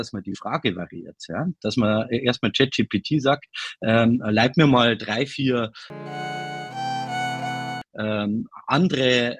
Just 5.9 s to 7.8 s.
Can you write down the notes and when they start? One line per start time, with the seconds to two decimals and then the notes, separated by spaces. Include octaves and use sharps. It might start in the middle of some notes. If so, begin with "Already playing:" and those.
Already playing: D3 F3 G#3
6.08 F#5
6.74 C3 E3 A3 G5
7.08 F#5
7.41 F#5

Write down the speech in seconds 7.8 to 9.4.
ähm, andere